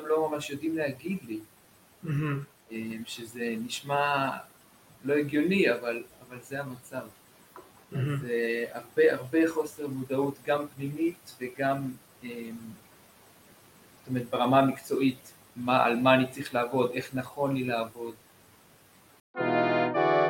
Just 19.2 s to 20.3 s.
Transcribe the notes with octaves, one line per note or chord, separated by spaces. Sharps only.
B2 E3 G#3 B3 D#4 F4
D3 E3 E4 F#4 G#4 D5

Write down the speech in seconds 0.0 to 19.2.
לא ממש יודעים להגיד לי, mm-hmm. שזה נשמע לא הגיוני, אבל, אבל זה המצב. Mm-hmm. אז אה, הרבה, הרבה חוסר מודעות, גם פנימית וגם, אה, זאת אומרת, ברמה המקצועית, מה, על מה אני צריך לעבוד, איך נכון לי לעבוד.